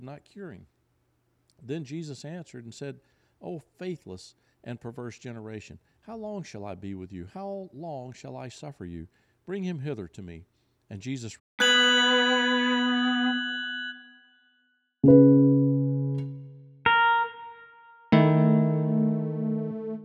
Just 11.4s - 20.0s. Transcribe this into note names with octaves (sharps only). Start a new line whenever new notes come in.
B3 F#6 G#6 F#7
C#3 B4
A#4
D#3 A3 E4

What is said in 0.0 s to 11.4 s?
not cure him. Then Jesus answered and said, O faithless and perverse generation, how long shall I be with you? How long shall I suffer you? Bring him hither to me. And Jesus